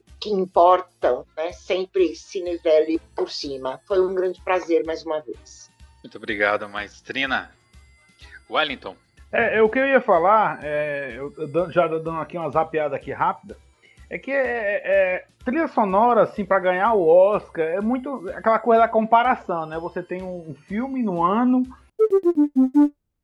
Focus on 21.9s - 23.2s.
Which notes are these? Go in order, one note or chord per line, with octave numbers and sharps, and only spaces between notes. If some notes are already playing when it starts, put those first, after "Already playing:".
A4
G4
F4
D4
C4
D4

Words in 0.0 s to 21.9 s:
que importam, né? Sempre se nivele por cima. Foi um grande prazer mais uma vez. Muito obrigado, maestrina. Wellington. É, é, o que eu ia falar, é, eu, eu já dando aqui uma zapeada aqui rápida, é que é, é, é trilha sonora, assim, para ganhar o Oscar, é muito aquela coisa da comparação, né? Você tem um filme no ano,